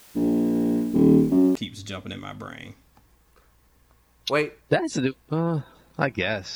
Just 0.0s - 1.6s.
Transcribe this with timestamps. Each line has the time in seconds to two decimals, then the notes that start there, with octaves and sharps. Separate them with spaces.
0.15 A#1
0.93 D#1
1.31 F#2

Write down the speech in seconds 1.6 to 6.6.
keeps jumping in my brain. Wait, That's a, uh, I guess.